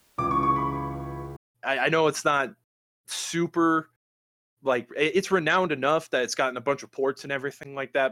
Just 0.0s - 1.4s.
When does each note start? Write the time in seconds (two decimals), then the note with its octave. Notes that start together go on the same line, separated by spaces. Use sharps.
0.18 C#2 C#3 E3 D6
0.31 C#6
0.43 C#6
0.56 B5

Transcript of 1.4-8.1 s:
I, I know it's not super like it's renowned enough that it's gotten a bunch of ports and everything like that